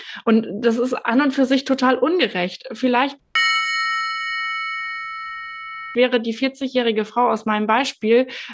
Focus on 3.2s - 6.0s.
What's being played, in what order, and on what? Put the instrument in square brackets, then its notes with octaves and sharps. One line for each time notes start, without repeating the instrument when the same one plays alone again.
[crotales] E6 A#6 C#7 F#7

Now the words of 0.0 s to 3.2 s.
Und das ist an und für sich total ungerecht. Vielleicht